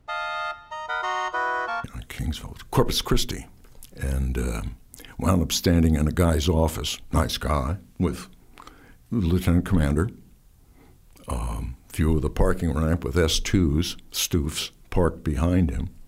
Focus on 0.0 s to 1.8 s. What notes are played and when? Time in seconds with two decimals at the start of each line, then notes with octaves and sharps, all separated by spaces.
0.08 D#5 F5 A5 D#6
0.71 D#5 A#5
0.89 A#4 D#5 F#5 B5
1.03 F#4 D#5 A#5 C6
1.33 E4 F#4 B4 D#5
1.68 A#3 A#4 A5 C#6